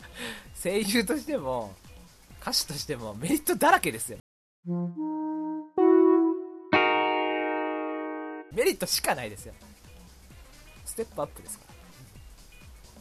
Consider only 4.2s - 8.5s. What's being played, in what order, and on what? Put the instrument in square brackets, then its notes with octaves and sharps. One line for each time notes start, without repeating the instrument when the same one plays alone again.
[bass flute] F3
D#4
[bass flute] E4 [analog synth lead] F#4
[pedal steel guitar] D#4 F#4 G#4 A#4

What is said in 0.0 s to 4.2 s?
声優としても、歌手としてもメリットだらけですよ。